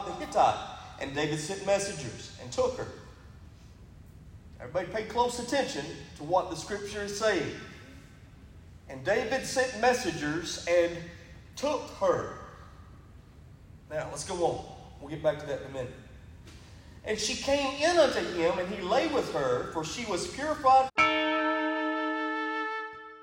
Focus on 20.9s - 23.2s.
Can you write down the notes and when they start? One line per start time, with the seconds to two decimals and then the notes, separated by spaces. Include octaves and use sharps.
20.98 D#4 A4 E6 C#7 D7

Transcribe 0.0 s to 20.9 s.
the Hittite? And David sent messengers and took her. Everybody pay close attention to what the scripture is saying. And David sent messengers and took her. Now, let's go on. We'll get back to that in a minute. And she came in unto him, and he lay with her, for she was purified